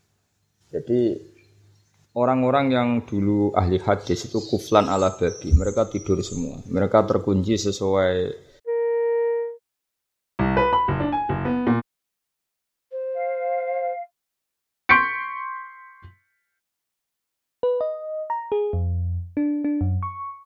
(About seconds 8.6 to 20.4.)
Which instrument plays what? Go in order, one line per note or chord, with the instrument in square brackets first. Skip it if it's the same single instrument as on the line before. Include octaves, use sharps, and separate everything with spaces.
[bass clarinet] A#4
[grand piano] C2
B4
B5
F#1
D4
G#5
F#1
B3
A#2
[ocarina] C5
[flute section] F5
[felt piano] C6 C#6 G6 B6 C#7 D7
[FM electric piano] B4
D#5
A#5
G#4
F2
D4
D4
F#2
C#6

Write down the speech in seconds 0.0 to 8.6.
Jadi orang-orang yang dulu ahli hadis itu kuflan ala babi, mereka tidur semua, mereka terkunci sesuai